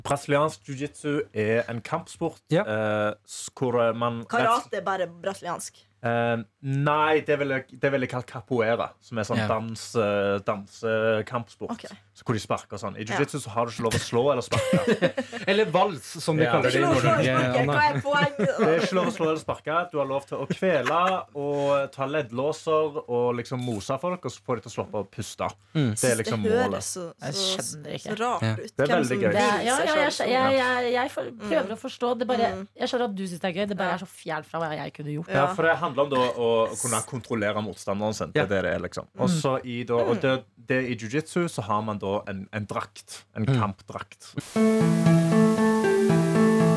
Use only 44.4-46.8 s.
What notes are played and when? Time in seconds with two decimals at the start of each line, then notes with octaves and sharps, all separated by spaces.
44.56 A3
44.81 E3
45.06 E3
45.32 A3
45.58 A3
45.84 G4
46.09 E3
46.35 A3
46.60 E3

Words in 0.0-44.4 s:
Brasiliansk jiu-jitsu er en kampsport Ja. eh, hvor man Karate er bare brasiliansk. Uh, nei, det ville jeg, det vil jeg kalt capoeira, som er sånn Ja. dans, eh, dansekampsport. Ok. Så hvor de sparker og sånn. I jiu-jitsu så har du ikke lov å slå eller sparke. Eller vals, som de Ja. kaller det Det. Er poenget? Det er ikke lov å slå eller sparke. Du har lov til å kvele og ta leddlåser og liksom mose folk, og så får de til å stoppe å puste. Det er liksom det høres målet. så, så, så rart Ja. ut. Det er veldig gøy. er- ja, ja, jeg, jeg, jeg, jeg prøver prøver å forstå. Det bare, Mm. jeg skjønner at du syns det er gøy. Det bare er så fjernt fra hva jeg kunne gjort. Ja, for det handler om da å kunne kontrollere motstanderen sin. Det er det det er, liksom. Også i, da, og det, det, I jiu-jitsu så har man da en, en drakt. En kampdrakt.